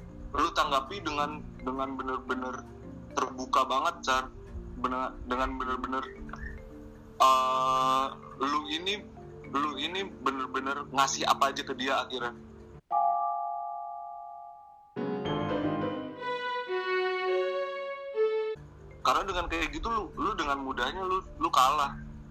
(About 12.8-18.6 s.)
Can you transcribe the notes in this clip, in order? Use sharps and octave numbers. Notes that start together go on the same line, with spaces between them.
F5 G5 G#5 D6
C#3 F#3 G#3 B3
G#1 D4 F4 A4 G7
D4 D#4 B4 C5
G#2 D#3 D#4 F4 G4
C4 D#4 B4
B4
F#4
C#5
A4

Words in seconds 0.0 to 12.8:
Lu tanggapi dengan dengan bener-bener terbuka banget Car Bener- dengan bener-bener eh, lu ini lu ini bener-bener ngasih apa aja ke dia akhirnya.